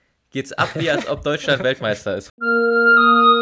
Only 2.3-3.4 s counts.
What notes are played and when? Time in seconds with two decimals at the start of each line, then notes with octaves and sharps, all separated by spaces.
2.41 A#3 F6
2.69 F6
2.96 A#3 D#6
3.15 D#6